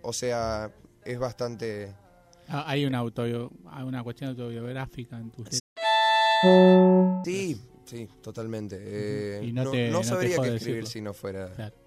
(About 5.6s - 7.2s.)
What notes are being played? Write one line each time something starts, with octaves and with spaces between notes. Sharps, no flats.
E5 A5
F#3